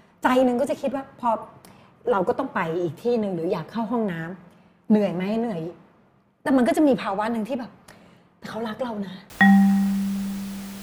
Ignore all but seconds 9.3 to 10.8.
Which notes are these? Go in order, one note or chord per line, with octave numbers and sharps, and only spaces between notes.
G3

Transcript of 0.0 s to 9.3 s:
ใจหนึ่งก็จะคิดว่าพอเราก็ต้องไปอีกที่หนึ่งหรืออยากเข้าห้องน้ำเหนื่อยไหมเหนื่อยแต่มันก็จะมีภาวะหนึ่งที่แบบแต่เขารักเรานะ